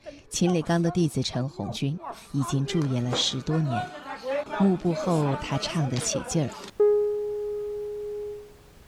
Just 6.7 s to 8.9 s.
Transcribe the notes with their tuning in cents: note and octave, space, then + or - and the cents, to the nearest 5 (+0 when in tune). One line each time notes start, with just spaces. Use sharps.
G#4 +5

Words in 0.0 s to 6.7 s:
秦礼刚的弟子陈红军已经驻演了十多年。幕布后他唱得起劲儿，